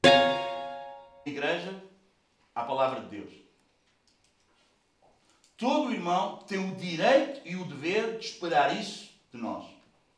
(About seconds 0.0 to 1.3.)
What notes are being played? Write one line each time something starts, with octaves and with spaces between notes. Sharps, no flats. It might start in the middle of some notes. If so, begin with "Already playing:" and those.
C#5 F5 G#5 A#5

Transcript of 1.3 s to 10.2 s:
igreja à palavra de Deus. Todo irmão tem o direito e o dever de esperar isso de nós.